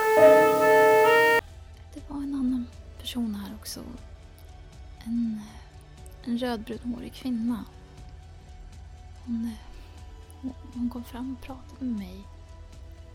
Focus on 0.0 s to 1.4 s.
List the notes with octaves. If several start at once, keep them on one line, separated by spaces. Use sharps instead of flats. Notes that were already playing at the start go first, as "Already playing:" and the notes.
Already playing: A4
D#5
A4
A#4